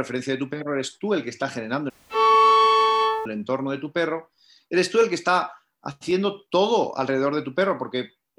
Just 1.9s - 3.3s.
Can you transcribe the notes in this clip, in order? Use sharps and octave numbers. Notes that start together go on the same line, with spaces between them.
A4 C#6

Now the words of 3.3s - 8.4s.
el entorno de tu perro, eres tú el que está haciendo todo alrededor de tu perro porque,